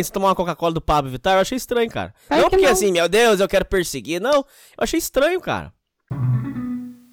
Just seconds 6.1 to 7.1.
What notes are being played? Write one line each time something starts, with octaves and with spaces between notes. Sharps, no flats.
C#3
B2
A3
C#4
B3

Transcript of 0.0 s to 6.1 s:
você tomar uma Coca-Cola do Pablo Vittar? Eu achei estranho, cara. Não que porque não. assim, meu Deus, eu quero perseguir. Não, eu achei estranho, cara.